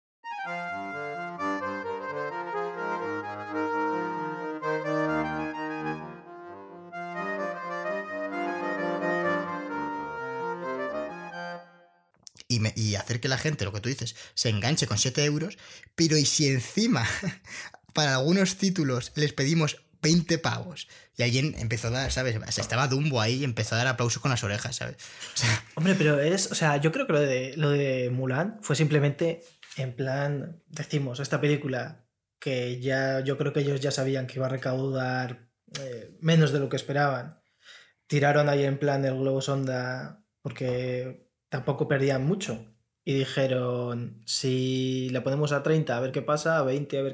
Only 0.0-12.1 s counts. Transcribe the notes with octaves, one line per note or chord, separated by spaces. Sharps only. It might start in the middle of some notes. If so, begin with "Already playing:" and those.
A#5
G#5
G5
F3 F5
G2
D3
F3
G2 D5
G2 C5
G2 A#4
C5
D3
C5
F3 A#4
A#4
F3 G#4
G#2 A#4
C5
G#2 A#4
G#2 G#4
G#4
G#2
A#4
G#2
F3
D#3
D#3
D#3 C5
D#3 D5
D#2 F5
G5
D#3
G#5
D#3 A#5
G#5
D#2
G#5
F3
F3
G2
F3
F3 F5
G2 D#5
F3 D5
C5
F3
D5
G2 D#5
G2
F3 F5
G#5
G2
D#5
F3 D5
F3 D#5
G2 D5
G2 C5
D2 A#4
D2
C3
F3
C3 C5
D5
D2
D#5
F3 G#5
F3 G5